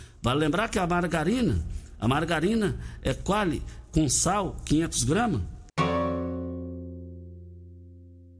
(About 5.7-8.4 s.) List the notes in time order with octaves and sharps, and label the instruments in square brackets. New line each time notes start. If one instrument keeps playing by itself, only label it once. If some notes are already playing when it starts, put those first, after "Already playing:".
[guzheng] F2 F#4 C#5 D5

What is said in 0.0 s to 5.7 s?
Vale lembrar que a margarina, a margarina é quali com sal, 500 gramas,